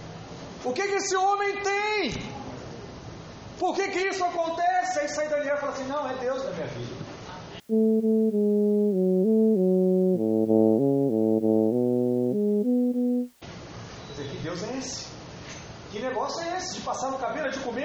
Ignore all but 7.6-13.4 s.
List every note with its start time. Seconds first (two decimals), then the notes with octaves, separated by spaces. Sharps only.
7.70 A3
8.02 A3
8.32 G#3
8.94 F#3
9.24 A3
9.56 F#3
10.17 A2
10.48 A2
10.79 C#3
11.10 A2
11.41 A2
11.72 B2
12.33 G#3
12.64 B3
12.94 B3